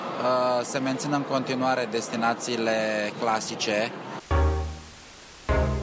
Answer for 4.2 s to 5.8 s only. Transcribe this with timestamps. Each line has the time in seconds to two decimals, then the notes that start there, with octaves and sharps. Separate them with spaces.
4.31 D#2 D#3 C#4
5.49 C#2 C3 D#3 G#3